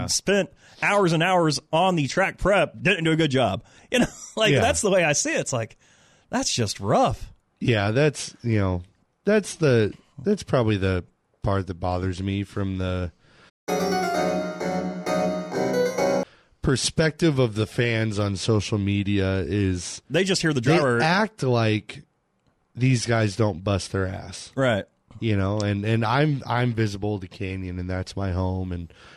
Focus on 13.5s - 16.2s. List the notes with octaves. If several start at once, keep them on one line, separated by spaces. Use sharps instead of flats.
F2 D3 F#3 G#4 G#5
G4 G5
F#4 F#5
F4 F5
F2 D3 F#3 D#4 D#5
F2 D3 F#3
F2 D3 F#3 D#4 D#5
C2 C3 D#3 F#3
B4
C5
C2 C3 D#3 F#3 C#4 C#5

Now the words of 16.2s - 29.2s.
perspective of the fans on social media is They just hear the they driver, act like these guys don't bust their ass. right? you know and and i'm i'm visible to canyon and that's my home and